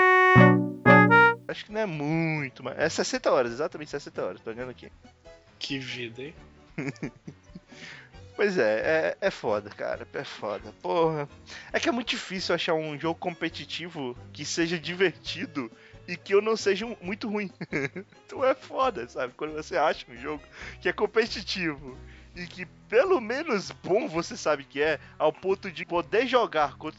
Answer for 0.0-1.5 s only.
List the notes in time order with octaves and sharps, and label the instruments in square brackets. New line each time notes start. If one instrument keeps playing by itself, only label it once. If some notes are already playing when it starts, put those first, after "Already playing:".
Already playing: [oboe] F#4
[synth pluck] B2 F#3 D4
[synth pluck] B2 F#3 D4 [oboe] G#4
[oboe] A#4